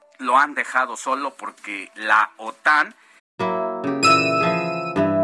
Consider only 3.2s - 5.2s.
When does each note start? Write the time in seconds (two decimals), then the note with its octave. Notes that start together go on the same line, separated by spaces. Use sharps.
3.39 F#3 A#3 E4
3.84 C#3 G4
4.03 A#2 E3 E6 D#7
4.41 E3 F3 G#4
4.96 G2 E3 E4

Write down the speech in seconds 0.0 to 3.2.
lo han dejado solo porque la OTAN,